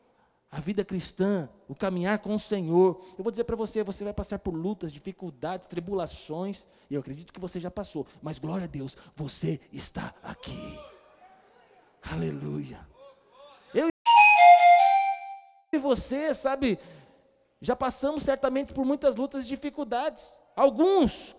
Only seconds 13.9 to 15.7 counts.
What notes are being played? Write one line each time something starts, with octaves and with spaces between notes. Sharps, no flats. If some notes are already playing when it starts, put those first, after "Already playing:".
A#5
G#5
F5
F5
G5